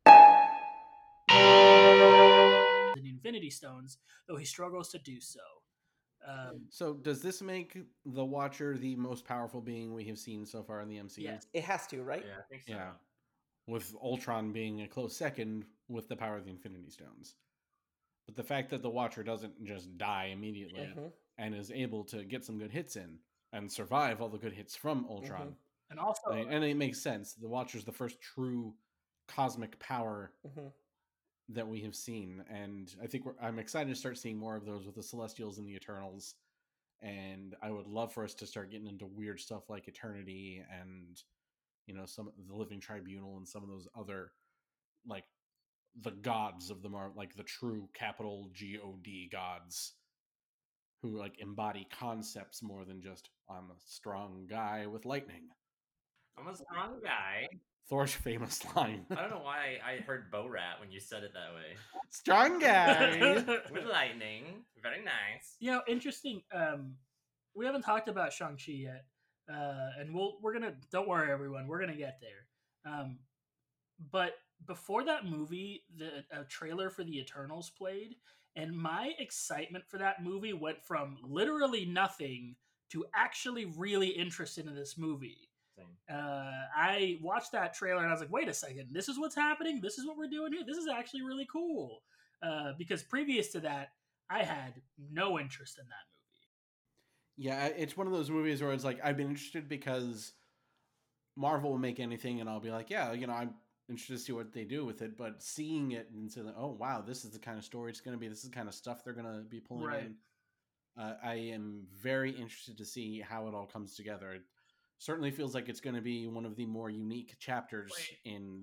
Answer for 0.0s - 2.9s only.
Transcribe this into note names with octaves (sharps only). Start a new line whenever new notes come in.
G#5 A5
G3 B4 A#5